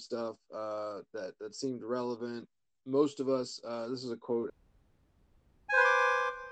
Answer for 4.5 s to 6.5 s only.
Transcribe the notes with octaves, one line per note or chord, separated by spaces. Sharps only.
B4 C5 G#5 C6 D6